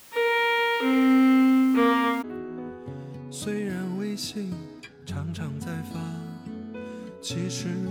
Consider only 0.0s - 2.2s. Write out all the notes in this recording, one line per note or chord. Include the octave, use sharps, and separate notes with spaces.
A#4
C4
A#3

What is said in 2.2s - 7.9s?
虽然微信常常在发，其实